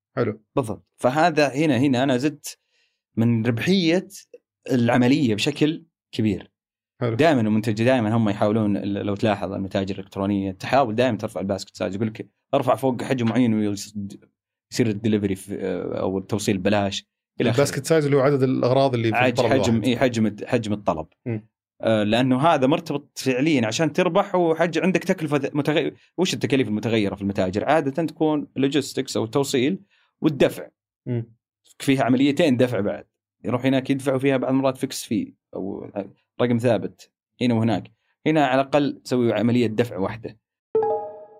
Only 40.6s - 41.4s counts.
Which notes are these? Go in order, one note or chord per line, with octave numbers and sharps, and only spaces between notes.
A4
G#5
D#5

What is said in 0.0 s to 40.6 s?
حلو بالضبط فهذا هنا هنا أنا زدت من ربحية العملية بشكل كبير حلو دائما المنتج دائما هم يحاولون لو تلاحظ المتاجر الإلكترونية تحاول دائما ترفع ال basket size يقول لك ارفع فوق حجم معين ويصير الدليفري أو التوصيل ببلاش. ال basket size اللي هو عدد الأغراض اللي في الطلب حجم. إي حجم حجم الطلب مم. آه، لأنه هذا مرتبط فعليا عشان تربح وحج عندك تكلفة متغير وش التكاليف المتغيرة في المتاجر؟ عادة تكون ال logistics أو التوصيل والدفع. مم. فيها عمليتين دفع بعد. يروح هناك يدفعوا فيها بعض المرات fixed fee أو رقم ثابت هنا وهناك. هنا على الأقل تسوي عملية دفع واحدة.